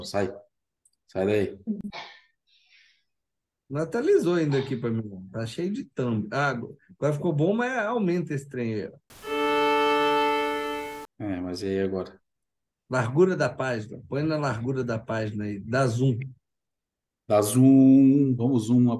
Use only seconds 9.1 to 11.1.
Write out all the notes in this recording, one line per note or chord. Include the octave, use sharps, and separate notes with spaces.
D4 A4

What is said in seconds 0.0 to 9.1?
Sai. Sai daí. não atualizou ainda aqui para mim. Tá cheio de thumb. Ah, agora ficou bom, mas aumenta esse trem aí.